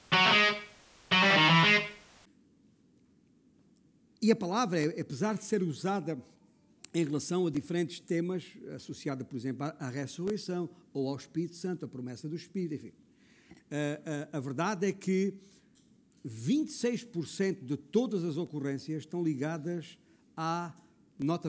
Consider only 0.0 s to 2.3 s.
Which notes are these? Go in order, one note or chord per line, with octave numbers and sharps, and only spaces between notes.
F#3
A3
G#3
F#3
G3
E3
D#3
E3
G#3